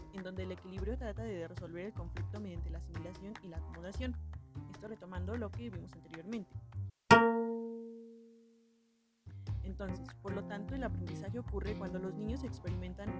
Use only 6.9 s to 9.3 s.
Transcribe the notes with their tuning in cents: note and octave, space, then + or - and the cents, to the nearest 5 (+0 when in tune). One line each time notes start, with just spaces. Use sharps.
A#3 -25 A#4 +0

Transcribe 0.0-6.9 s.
en donde el equilibrio trata de resolver el conflicto mediante la asimilación y la acomodación. Esto retomando lo que vimos anteriormente.